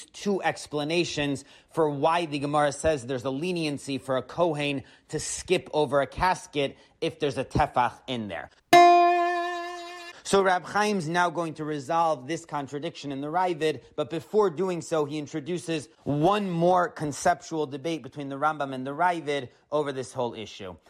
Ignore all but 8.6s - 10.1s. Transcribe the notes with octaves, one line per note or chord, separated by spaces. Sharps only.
F4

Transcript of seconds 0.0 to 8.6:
two explanations for why the Gemara says there's a leniency for a Kohen to skip over a casket if there's a tefach in there.